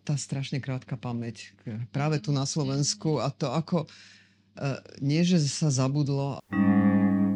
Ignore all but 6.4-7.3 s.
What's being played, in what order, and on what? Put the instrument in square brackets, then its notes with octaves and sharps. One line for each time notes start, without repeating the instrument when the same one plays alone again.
[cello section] G#2 [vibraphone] G3 C#4 D#4